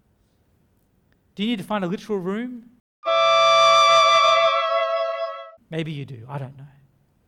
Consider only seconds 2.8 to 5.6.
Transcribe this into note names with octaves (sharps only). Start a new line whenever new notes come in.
C#5 E5 D6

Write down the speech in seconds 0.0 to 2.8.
Do you need to find a literal room?